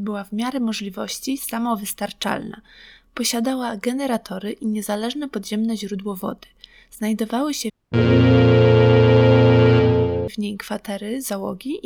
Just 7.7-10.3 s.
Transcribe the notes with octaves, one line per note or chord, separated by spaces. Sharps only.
F2 A#2